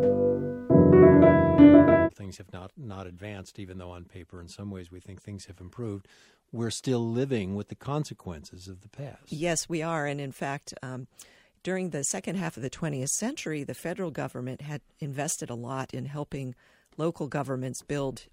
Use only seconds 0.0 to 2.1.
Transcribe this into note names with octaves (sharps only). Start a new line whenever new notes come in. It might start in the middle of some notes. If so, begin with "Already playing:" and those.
Already playing: G1 G2 B3 B4
F#1 E2 D3 F#3 E4
F#4
E4
D4
E4
D4
E4
E4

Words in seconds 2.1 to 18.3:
things have not, not advanced, even though on paper, in some ways, we think things have improved. We're still living with the consequences of the past. Yes, we are. And in fact, um, during the second half of the 20th century, the federal government had invested a lot in helping local governments build